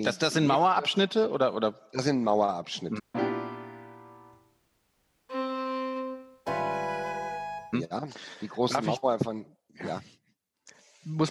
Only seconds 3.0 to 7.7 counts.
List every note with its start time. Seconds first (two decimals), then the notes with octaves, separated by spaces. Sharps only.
3.14 A#2 B3 D4 E4 F4 G4
5.30 C4
6.47 G#1 G3 C#4 F4 B4 E5 G#5 B5